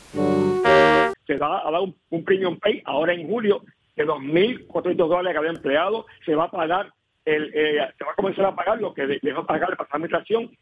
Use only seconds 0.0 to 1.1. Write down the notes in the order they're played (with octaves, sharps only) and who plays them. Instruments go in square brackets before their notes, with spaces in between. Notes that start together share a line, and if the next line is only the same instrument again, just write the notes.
[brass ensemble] G2 D3 F#3 [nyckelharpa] F#4
[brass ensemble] D#2 C#5 [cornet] A#3 [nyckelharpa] G4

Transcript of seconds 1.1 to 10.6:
Se va a dar un, un premium pay ahora en julio de 2.400 dólares a cada empleado. Se va a pagar el, eh, se va a comenzar a pagar lo que de- dejó pagar la administración,